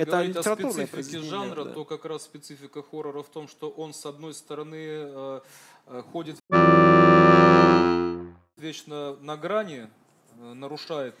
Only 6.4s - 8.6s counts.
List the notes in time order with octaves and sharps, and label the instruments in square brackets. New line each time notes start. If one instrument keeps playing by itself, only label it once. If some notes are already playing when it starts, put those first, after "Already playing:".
[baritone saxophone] F2 [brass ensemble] E3 F#3 [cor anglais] D5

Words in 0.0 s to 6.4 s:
это говорить о специфике жанра, да. то как раз специфика хоррора в том, что он, с одной стороны, э, э, ходит